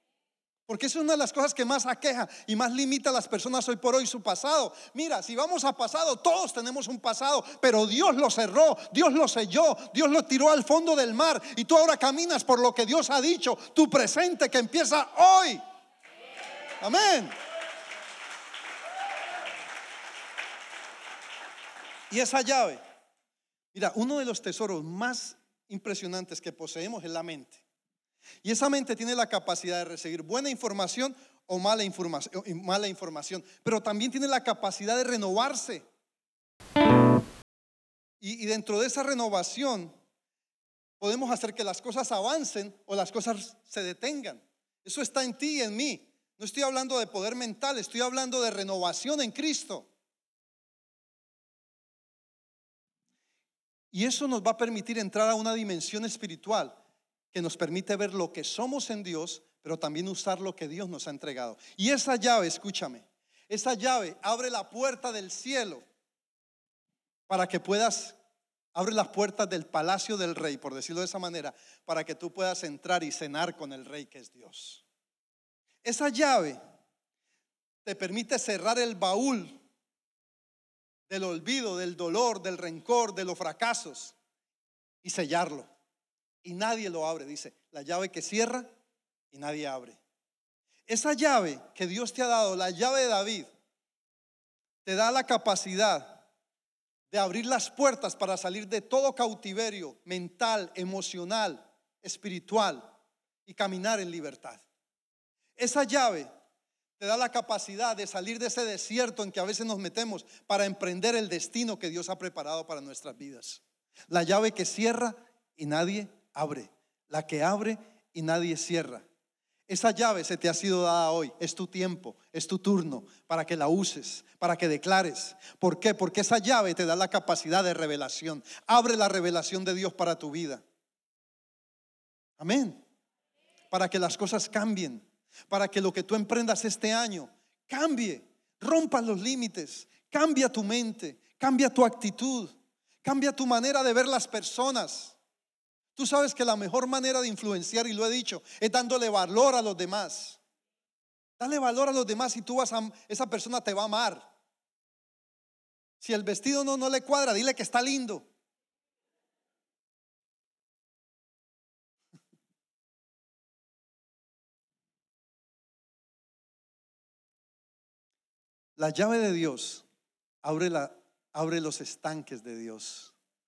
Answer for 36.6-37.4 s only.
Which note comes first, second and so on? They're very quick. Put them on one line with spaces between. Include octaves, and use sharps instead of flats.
D4 E4 A3 B2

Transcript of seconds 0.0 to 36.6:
Porque es una de las cosas que más aqueja y más limita a las personas hoy por hoy su pasado. Mira, si vamos a pasado, todos tenemos un pasado, pero Dios lo cerró, Dios lo selló, Dios lo tiró al fondo del mar y tú ahora caminas por lo que Dios ha dicho, tu presente que empieza hoy. Amén. Y esa llave, mira, uno de los tesoros más impresionantes que poseemos es la mente. Y esa mente tiene la capacidad de recibir buena información o mala información, pero también tiene la capacidad de renovarse.